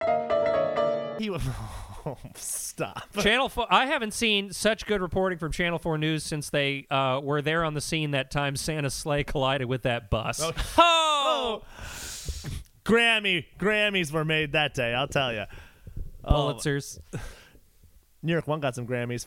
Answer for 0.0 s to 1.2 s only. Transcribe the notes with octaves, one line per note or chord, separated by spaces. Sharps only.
E5
A#3 D#5 F5
D5 E5
A#3 E5
C#5 D#5
A#3 D5 E5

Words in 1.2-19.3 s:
he. Oh, stop. Channel Four. I haven't seen such good reporting from Channel Four News since they uh, were there on the scene that time Santa's sleigh collided with that bus. Oh! Grammy, Grammys were made that day. I'll tell you. Pulitzers. New York One got some Grammys